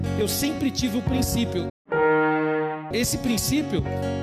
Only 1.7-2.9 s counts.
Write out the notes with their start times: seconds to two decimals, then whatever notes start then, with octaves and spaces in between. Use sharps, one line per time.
1.92 D#3 A#4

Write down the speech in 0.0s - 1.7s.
eu sempre tive o princípio.